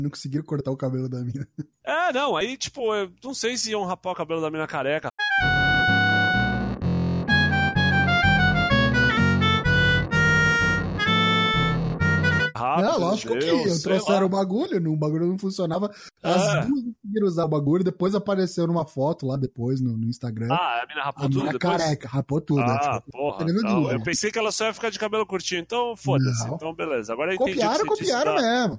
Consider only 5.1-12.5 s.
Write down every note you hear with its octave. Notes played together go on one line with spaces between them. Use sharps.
G#5
G5
G1 F2 C#3 F#5
G#2 F3 G#3 C#4
B1 A#2 G3 A#3
F2 C3 F3
F2 D3 G3 A#3 G#5
G5
F2 C#3 F#3 G#5
G5
F5
G1 F#2 D#3 G3 G5
F#5
F5
C#2 B2 G#3 B3 C#5
B4
A4
F#2 C#3 F#3 A#3 A#4
A4
G#1 F#2 C#3 F3 B4
G#1 F#2 D#3 G3 A#4
G#1 F#2 D#3
G#4
G#2 F3 A3 A4
E1 E2 C3 E3
F#2 D#3 G3 A#4
B4
A#4
B4